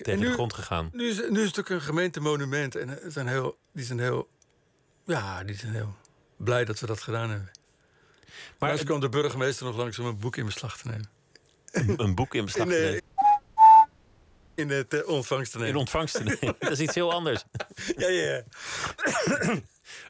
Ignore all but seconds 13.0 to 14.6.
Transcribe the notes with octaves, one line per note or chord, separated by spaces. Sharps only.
G5
G#5
A5